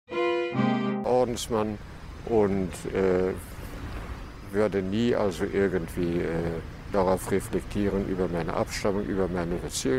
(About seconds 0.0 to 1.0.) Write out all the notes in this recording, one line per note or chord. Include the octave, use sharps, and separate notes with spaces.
F4 B4
C3 G#3 A#3 G4